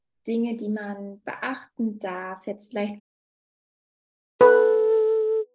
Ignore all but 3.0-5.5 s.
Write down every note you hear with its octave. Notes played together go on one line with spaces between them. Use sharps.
A4 B4